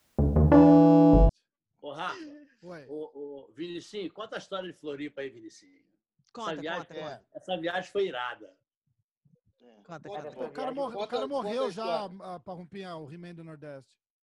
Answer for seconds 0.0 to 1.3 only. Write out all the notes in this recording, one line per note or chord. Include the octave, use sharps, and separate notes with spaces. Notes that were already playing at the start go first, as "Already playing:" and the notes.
D2
D#2
E3 D4
G1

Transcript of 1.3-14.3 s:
o Rafa, Ué, o, o Vinicinho, conta a história de Floripa aí, Vinicinho. Conta, viagem- conta, É. conta. Essa viagem foi irada. Conta, Conta, conta. o cara, morre- o conta- cara conta morreu já, história. a Parrumpinha, o He-Man do Nordeste.